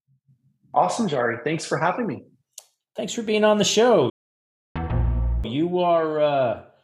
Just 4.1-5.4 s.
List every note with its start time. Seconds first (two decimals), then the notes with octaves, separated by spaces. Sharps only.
4.76 E2
4.90 A#1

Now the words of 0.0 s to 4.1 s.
Awesome, Jari. Thanks for having me. Thanks for being on the show.